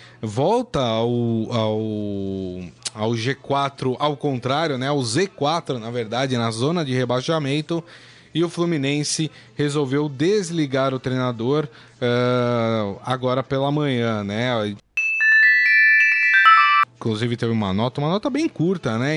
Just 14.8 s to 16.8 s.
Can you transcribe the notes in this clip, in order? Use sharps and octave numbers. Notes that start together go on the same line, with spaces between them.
E7
A6
A6
B6
D7
D7
E7
D7
B6
G6
E6
D6